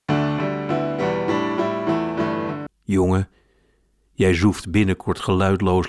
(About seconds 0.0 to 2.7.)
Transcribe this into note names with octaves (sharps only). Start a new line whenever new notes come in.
D2 D3 A3 D4
D2 D3 G3
D2 D3 B3 E4
E2 B2 G3 B3
A2 G3 D4
A2 G3 E4
E2 E3 A3 E4
G1 G2 E3 A3
D3